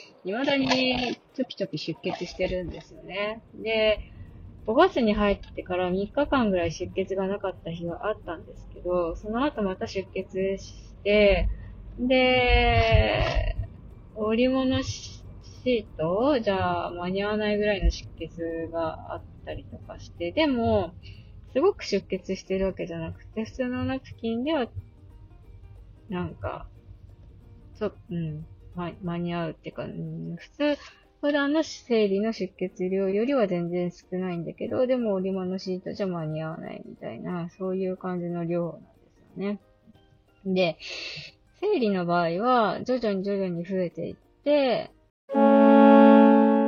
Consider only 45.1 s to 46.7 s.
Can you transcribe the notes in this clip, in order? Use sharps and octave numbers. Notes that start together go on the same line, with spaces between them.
A3 C#4